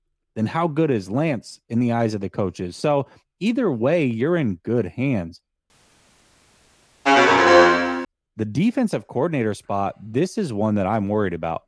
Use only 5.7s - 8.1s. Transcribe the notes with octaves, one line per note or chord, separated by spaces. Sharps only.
C#3
B2
F#2
F2
F2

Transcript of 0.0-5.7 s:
then how good is Lance in the eyes of the coaches? So either way, you're in good hands.